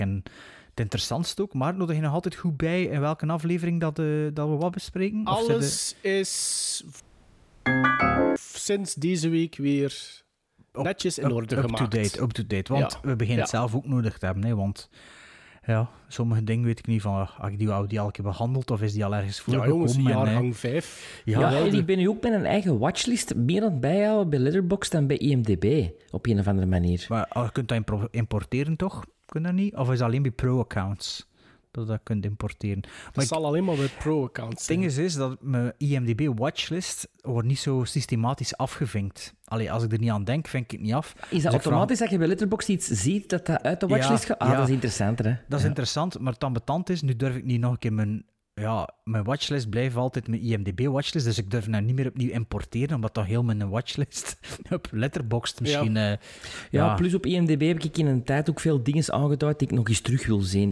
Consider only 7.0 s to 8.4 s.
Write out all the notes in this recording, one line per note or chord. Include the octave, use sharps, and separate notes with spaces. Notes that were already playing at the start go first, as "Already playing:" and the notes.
C3 G#6 C7
D6 F#6 G#6 B6
D1 F5 D#6 E6 C#7
C#4 D#4 F4 A4 C5